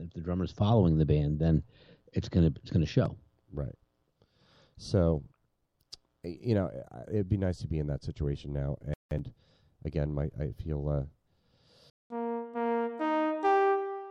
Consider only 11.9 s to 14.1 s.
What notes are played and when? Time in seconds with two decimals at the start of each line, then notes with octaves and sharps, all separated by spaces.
12.11 A#3
12.55 A#3
13.00 D#4
13.44 G4